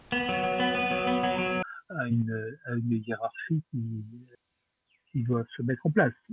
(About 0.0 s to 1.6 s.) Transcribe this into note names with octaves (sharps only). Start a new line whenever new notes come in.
B3
F#3
F#3
B3
B3
F#3
B3
F#3
F#3